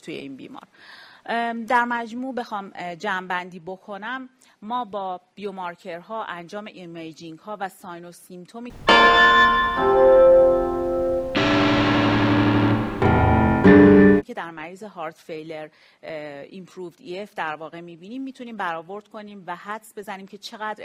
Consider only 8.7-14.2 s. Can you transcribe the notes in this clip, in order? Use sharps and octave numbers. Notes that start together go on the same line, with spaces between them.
A#3 D4 C6 A6
C3 F3 C4
A2 D4 G4 E5
F1 E2 A2
G2 D3 G3 G#4 A6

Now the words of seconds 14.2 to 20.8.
که در مریض heart failure improved EF در واقع می‌بینیم می‌تونیم برآورد کنیم و حدس بزنیم که چقدر